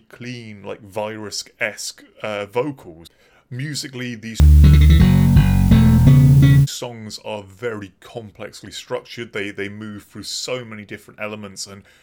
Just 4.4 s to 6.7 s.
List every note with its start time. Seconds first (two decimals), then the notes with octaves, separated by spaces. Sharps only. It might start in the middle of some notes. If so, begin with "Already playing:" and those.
Already playing: D2
4.64 D3 F#3
4.73 E3
4.81 D3
4.90 E3
5.00 F#1 F#3
5.36 F#1
5.71 E1 A3
6.07 C#3 B3
6.42 C#4